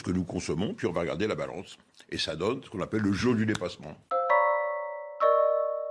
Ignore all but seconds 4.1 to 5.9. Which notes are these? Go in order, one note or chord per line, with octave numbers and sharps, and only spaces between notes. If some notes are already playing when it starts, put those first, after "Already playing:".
C5 F5 E6
C#5 D5 A#5 B5 C#6 B6
A#4 D5 D#5 C#6 E6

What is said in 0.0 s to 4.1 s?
que nous consommons, puis on va regarder la balance. Et ça donne ce qu'on appelle le jour du dépassement.